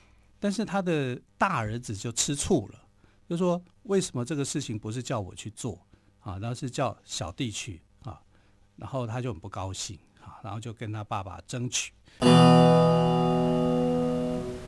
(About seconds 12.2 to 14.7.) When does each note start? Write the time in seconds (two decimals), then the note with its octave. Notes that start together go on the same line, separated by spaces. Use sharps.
12.22 B2 E3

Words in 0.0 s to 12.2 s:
但是他的大儿子就吃醋了，就说：为什么这个事情不是叫我去做啊，然后是叫小弟去？然后他就很不高兴。啊，然后就跟他爸爸争取，